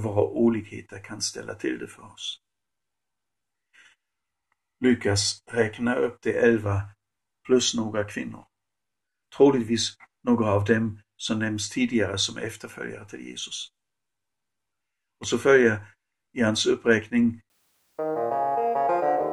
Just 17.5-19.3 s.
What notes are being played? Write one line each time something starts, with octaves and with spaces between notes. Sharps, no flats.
D#3
A#2
C#3
A#3
C#3
F3
D3
D#2